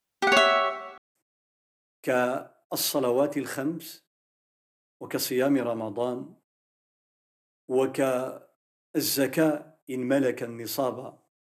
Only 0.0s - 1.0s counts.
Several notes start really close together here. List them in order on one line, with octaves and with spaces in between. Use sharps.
G4 F#5 C#5 E5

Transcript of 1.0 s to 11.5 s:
كالصلوات الخمس وكصيام رمضان وكالزكاة إن ملك النصاب